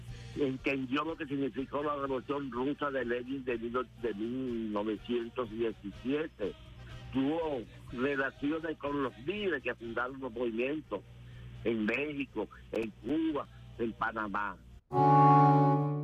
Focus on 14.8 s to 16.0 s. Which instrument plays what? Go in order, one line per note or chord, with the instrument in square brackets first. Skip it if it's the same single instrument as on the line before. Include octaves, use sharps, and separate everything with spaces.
[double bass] D3 [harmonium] C#4 F#4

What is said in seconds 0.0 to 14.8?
entendió lo que significó la revolución rusa de Lenin de, de 1917, tuvo relaciones con los líderes que fundaron los movimientos, en México, en Cuba, en Panamá.